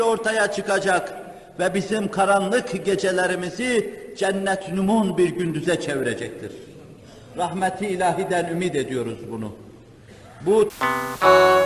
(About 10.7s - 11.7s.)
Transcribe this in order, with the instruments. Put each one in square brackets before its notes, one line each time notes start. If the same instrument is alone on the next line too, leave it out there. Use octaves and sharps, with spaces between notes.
[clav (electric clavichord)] C3 B3
[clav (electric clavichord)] F#2 E3 F#3 [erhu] F#4 [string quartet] C#5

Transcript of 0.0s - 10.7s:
ortaya çıkacak ve bizim karanlık gecelerimizi cennet numun bir gündüze çevirecektir. Rahmeti ilahiden ümit ediyoruz bunu. Bu